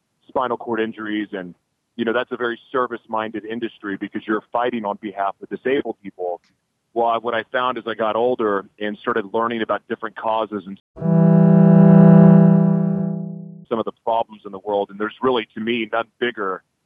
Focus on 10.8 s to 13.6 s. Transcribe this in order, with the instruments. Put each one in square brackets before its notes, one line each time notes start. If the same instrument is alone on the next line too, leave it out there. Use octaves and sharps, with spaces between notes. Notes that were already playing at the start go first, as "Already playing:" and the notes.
[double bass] E3 G3